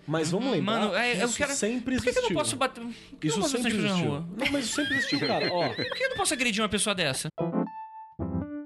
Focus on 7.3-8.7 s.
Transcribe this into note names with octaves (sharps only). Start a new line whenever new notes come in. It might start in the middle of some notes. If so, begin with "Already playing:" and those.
E3 F3 B4 E5
F3 G#3 A3 C4 D4
A5
E2 G2 E3 F3 G3 C4
D4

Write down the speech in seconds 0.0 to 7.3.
Mas vamos lembrar, Mano, é, eu quero... sempre existiu. Por que, eu não posso bater... Por que isso eu não sempre existiu. Na rua? Não, mas isso sempre existiu, cara. Ó, Por que eu não posso agredir uma pessoa dessa?